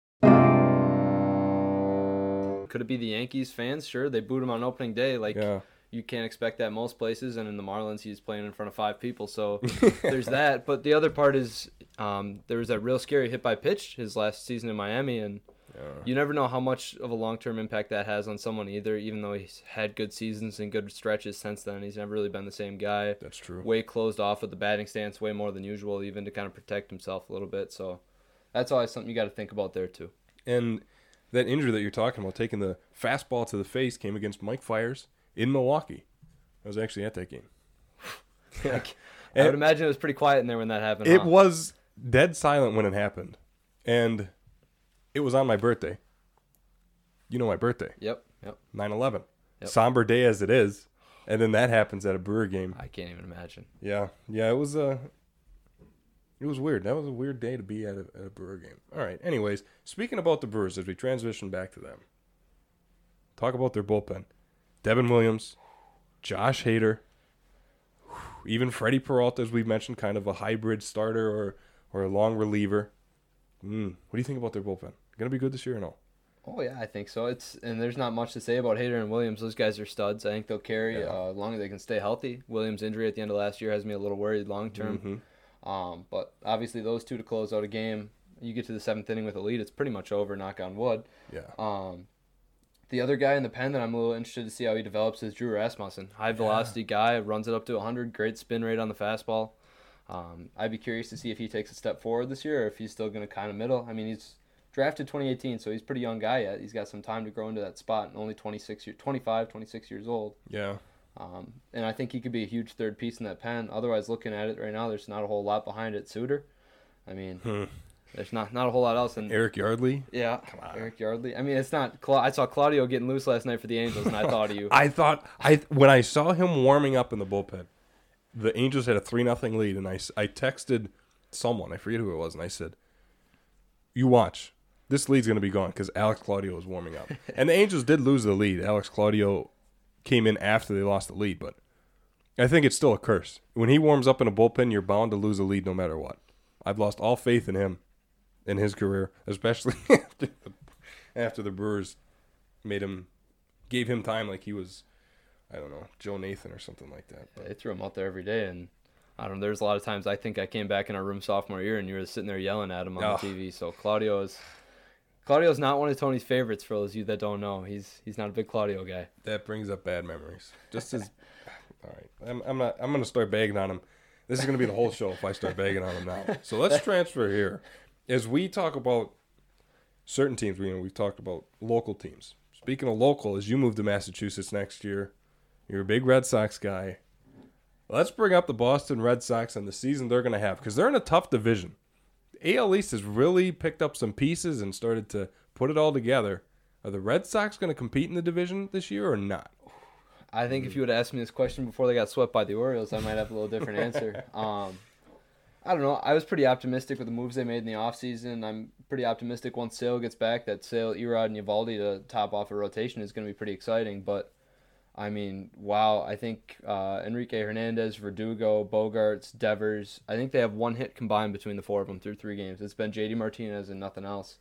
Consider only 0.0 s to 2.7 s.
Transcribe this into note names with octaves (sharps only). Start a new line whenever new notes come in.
G2 C3 G#3 F4 C5 D5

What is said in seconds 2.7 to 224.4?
Could it be the Yankees fans? Sure, they booed him on opening day. Like, Yeah. you can't expect that most places. And in the Marlins, he's playing in front of five people. So there's that. But the other part is um, there was that real scary hit by pitch his last season in Miami. And you never know how much of a long term impact that has on someone either, even though he's had good seasons and good stretches since then. He's never really been the same guy. That's true. Way closed off with the batting stance, way more than usual, even to kind of protect himself a little bit. So that's always something you got to think about there, too. And that injury that you're talking about, taking the fastball to the face, came against Mike Fiers in Milwaukee. I was actually at that game. I would imagine it was pretty quiet in there when that happened. It huh? was dead silent when it happened, and it was on my birthday. You know my birthday, Yep, yep. 9/11. Yep. Somber day as it is, and then that happens at a Brewer game. I can't even imagine. Yeah, yeah, it was a. It was weird. That was a weird day to be at a, at a Brewer game. All right. Anyways, speaking about the Brewers, as we transition back to them, talk about their bullpen. Devin Williams, Josh Hader, even Freddie Peralta, as we've mentioned, kind of a hybrid starter or or a long reliever. Mm, what do you think about their bullpen? Going to be good this year or no? Oh yeah, I think so. It's and there's not much to say about Hader and Williams. Those guys are studs. I think they'll carry Yeah. uh, as long as they can stay healthy. Williams' injury at the end of last year has me a little worried long term. Mm-hmm. Um, but obviously those two to close out a game. You get to the seventh inning with a lead, it's pretty much over. Knock on wood. Yeah. Um, the other guy in the pen that I'm a little interested to see how he develops is Drew Rasmussen. High velocity guy, runs it up to 100, great spin rate on the fastball. Um, I'd be curious to see if he takes a step forward this year or if he's still going to kind of middle. I mean, he's drafted 2018, so he's a pretty young guy yet. He's got some time to grow into that spot, and only 26 year, 25, 26 years old. Yeah. Um, and I think he could be a huge third piece in that pen. Otherwise, looking at it right now, there's not a whole lot behind it. Suter, I mean, Hmm. there's not not a whole lot else. And Eric Yardley. yeah, come on. Eric Yardley. I mean, it's not. Cla- I saw Claudio getting loose last night for the Angels, and I thought of you. I thought I when I saw him warming up in the bullpen, the Angels had a three nothing lead, and I I texted someone I forget who it was, and I said, "You watch, this lead's gonna be gone because Alex Claudio is warming up." and the Angels did lose the lead. Alex Claudio came in after they lost the lead, but I think it's still a curse. When he warms up in a bullpen, you're bound to lose a lead no matter what. I've lost all faith in him in his career, especially after the, after the Brewers made him gave him time like he was I don't know, Joe Nathan or something like that. But They threw him out there every day, and I don't know. There's a lot of times I think I came back in our room sophomore year, and you were sitting there yelling at him on Oh. the TV. So Claudio is. Claudio's not one of Tony's favorites for those of you that don't know. He's he's not a big Claudio guy. that brings up bad memories. Just as all right, I'm, I'm not. I'm gonna start begging on him. This is gonna be the whole show if I start begging on him now. So let's transfer here. As we talk about certain teams, we you know we've talked about local teams. Speaking of local, as you move to Massachusetts next year, you're a big Red Sox guy. Let's bring up the Boston Red Sox and the season they're gonna have because they're in a tough division. AL East has really picked up some pieces and started to put it all together. Are the Red Sox going to compete in the division this year or not? I think if you would have asked me this question before they got swept by the Orioles, I might have a little different answer. Um, I don't know. I was pretty optimistic with the moves they made in the offseason. I'm pretty optimistic once Sale gets back that Sale, E-Rod, and Eovaldi to top off a rotation is going to be pretty exciting. But, I mean, wow. I think uh, Enrique Hernandez, Verdugo, Bogaerts, Devers, I think they have one hit combined between the four of them through three games. It's been JD Martinez and nothing else.